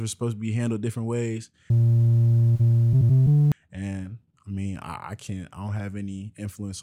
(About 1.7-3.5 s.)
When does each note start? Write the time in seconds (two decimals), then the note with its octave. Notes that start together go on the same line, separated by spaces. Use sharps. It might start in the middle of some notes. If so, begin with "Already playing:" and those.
Already playing: A#2
2.59 A#2
2.93 C3
3.01 A#2
3.09 C3
3.26 D3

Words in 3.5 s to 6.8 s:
And I mean, I, I can't. I don't have any influence